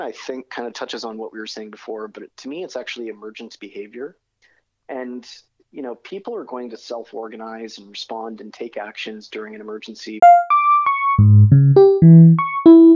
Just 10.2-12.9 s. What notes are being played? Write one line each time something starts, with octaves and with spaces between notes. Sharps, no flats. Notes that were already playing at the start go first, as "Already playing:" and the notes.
F5
D6
C#6
G#2
C#3
G4
E3
C#6
E4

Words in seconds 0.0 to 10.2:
I think kind of touches on what we were saying before, but to me it's actually emergent behavior. And you know, people are going to self organize and respond and take actions during an emergency,